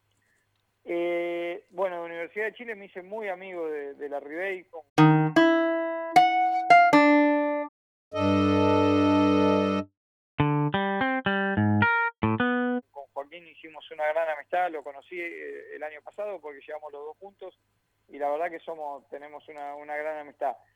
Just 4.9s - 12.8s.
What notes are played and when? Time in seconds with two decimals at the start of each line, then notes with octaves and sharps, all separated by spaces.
4.98 D#3
5.36 E4
6.16 F#5
6.70 F5
6.93 D4
8.14 G2 D4 A4 D#5
10.40 D3
10.74 G3
11.01 C4
11.26 G3
11.57 G#2
11.82 A#4
12.23 A2
12.40 B3